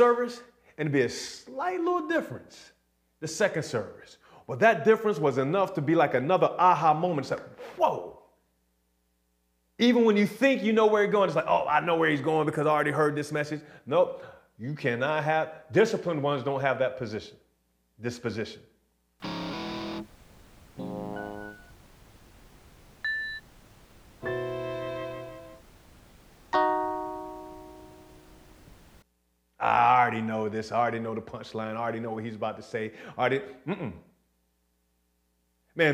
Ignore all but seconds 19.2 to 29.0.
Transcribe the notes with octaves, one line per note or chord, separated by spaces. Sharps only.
F3 G#3 C#4 D#4
G#3 E4 F#4 B4 F#5
G#2 C3 F#3 C4
F5 F#6
A6
B2 E4 C5 A6
D#4 F#4 A#5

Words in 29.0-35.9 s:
I already know this. I already know the punchline. I already know what he's about to say. I already, mm-mm. Man,